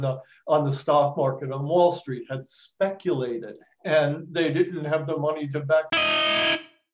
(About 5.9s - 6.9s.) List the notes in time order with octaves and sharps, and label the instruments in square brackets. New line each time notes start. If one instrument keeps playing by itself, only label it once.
[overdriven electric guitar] E4 D#5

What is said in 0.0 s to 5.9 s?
the, on the stock market on Wall Street had speculated and they didn't have the money to back